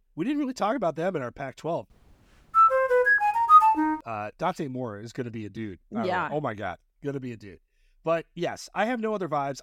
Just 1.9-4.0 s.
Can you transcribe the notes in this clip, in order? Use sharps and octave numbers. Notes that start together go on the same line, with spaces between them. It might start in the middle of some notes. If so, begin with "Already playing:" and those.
E6
C5
B4
G#6
G#5
A#5
D#6
A5
D#4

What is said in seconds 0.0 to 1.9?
we didn't really talk about them in our Pac-12.